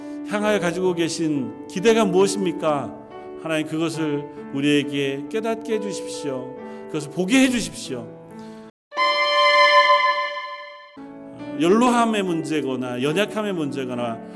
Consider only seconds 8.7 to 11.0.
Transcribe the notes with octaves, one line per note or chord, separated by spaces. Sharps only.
D5 C6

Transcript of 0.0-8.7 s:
향하여 가지고 계신 기대가 무엇입니까? 하나님 그것을 우리에게 깨닫게 해 주십시오. 그것을 보게 해 주십시오.